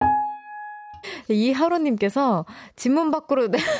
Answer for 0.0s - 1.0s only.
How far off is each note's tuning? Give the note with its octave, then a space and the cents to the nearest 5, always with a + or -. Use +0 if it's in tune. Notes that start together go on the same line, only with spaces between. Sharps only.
G#5 +10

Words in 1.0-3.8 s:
이하로님께서 집문 밖으로 내,